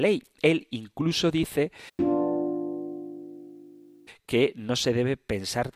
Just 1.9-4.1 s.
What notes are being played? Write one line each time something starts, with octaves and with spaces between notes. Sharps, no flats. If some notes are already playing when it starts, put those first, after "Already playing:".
B3 D4 F4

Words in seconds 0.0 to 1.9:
ley. Él incluso dice